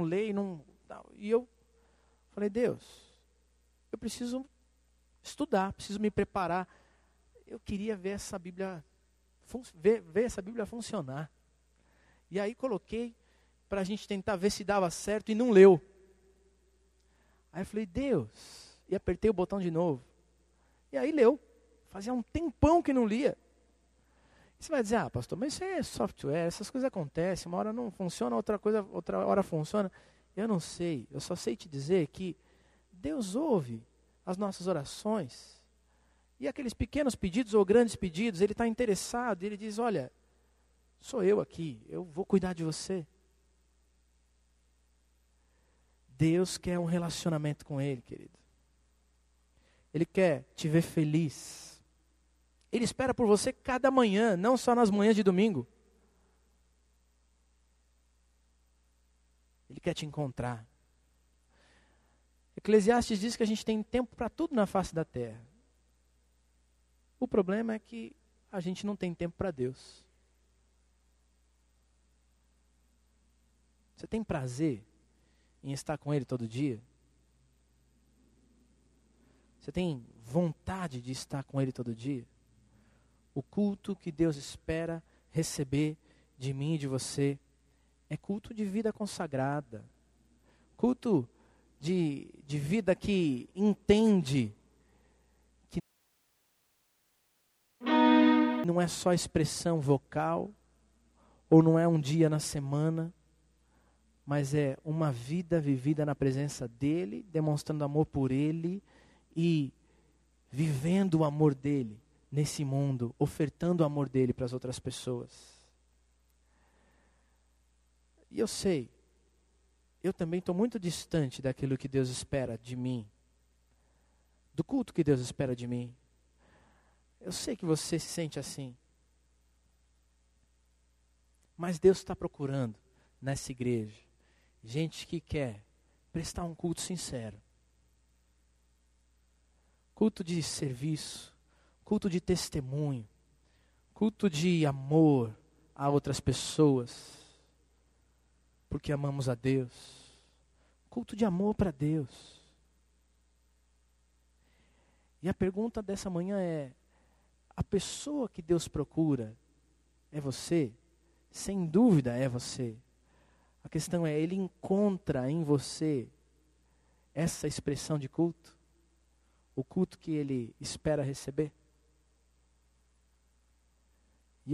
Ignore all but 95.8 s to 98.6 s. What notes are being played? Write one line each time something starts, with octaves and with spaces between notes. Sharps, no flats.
B3 D#4